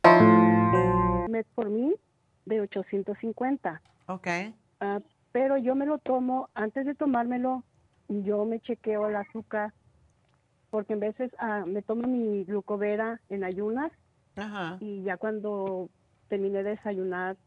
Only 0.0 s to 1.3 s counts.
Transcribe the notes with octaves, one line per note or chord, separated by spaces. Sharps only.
F3 D#4 E4 C#5
A2
A#1 F#3 C5